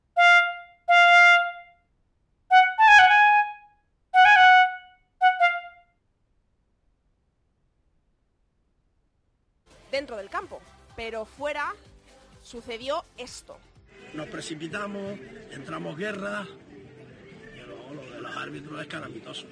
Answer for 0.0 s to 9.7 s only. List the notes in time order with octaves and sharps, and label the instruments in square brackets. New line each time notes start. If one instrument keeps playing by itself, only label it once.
[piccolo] F5
F5
F#5
A5
G#5
F#5
G#5
F#5
G#5
F#5
F#5
F5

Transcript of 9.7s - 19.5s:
dentro del campo, pero fuera sucedió esto. Nos precipitamos, entramos guerra, pero lo de los árbitros es calamitoso.